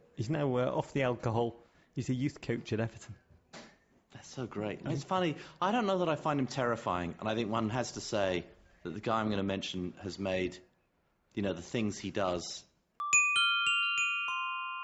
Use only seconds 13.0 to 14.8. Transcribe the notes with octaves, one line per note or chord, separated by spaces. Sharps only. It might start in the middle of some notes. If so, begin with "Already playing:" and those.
Already playing: D6
D#7
F6 G7
F7
F6
D#7
C6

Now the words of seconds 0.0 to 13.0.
He's now uh, off the alcohol. He's a youth coach at Everton. That's so great. And it's funny. I don't know that I find him terrifying, and I think one has to say that the guy I'm going to mention has made, you know, the things he does,